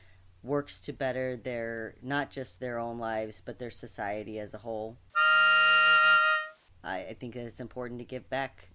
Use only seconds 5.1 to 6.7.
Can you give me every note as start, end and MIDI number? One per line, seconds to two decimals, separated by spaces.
5.17 6.47 75
5.17 6.47 89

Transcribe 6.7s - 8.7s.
I, I think it's important to give back.